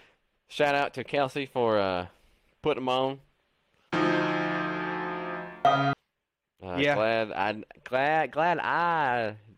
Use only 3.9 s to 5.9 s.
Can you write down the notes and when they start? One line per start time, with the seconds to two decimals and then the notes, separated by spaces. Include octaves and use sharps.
3.92 D2 F3 D#4
5.65 C#3 F5 D#6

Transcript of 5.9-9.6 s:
Uh, Yeah. Glad I glad glad I